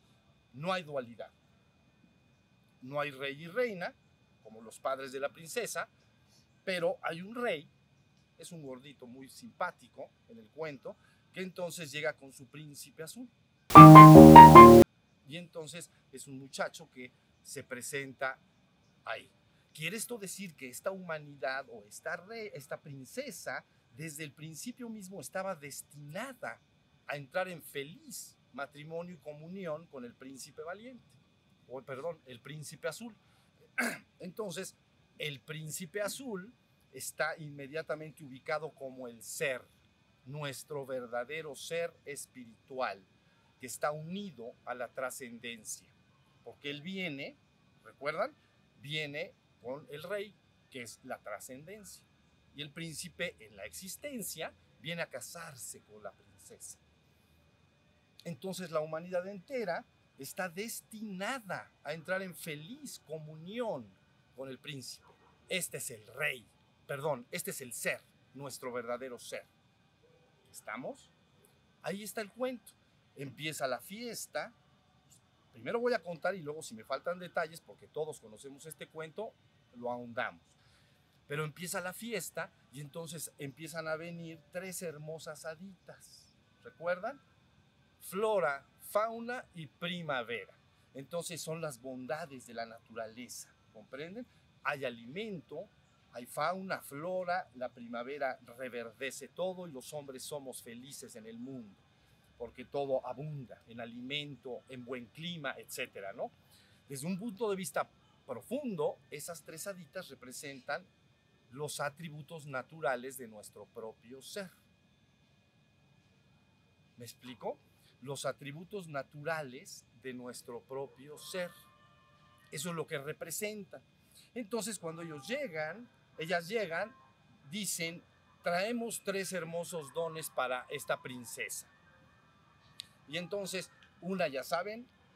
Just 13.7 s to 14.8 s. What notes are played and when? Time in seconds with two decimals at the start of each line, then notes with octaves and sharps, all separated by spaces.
13.75 D#3 D6
13.95 C6
14.15 D#2
14.36 A#5
14.55 A#2 C6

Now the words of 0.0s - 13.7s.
No hay dualidad. No hay rey y reina, como los padres de la princesa, pero hay un rey, es un gordito muy simpático en el cuento, que entonces llega con su príncipe azul.